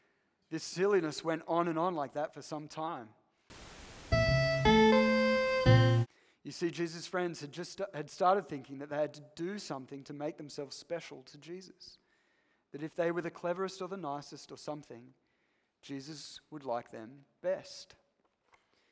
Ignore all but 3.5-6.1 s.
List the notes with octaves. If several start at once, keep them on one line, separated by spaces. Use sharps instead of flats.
A#2 E5
C#3
A3 A4
C5
A#2 C4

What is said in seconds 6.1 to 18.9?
You see, Jesus' friends had just had started thinking that they had to do something to make themselves special to Jesus. That if they were the cleverest or the nicest or something, Jesus would like them best.